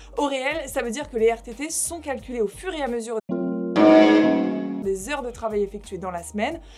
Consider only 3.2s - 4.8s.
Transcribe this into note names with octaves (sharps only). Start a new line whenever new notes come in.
F#3 A3 C4 F4 A#4
G#2 A3 D4 F#4 B4 D5
E3 G3 A#3 C#4 F#4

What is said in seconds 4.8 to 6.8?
des heures de travail effectuées dans la semaine.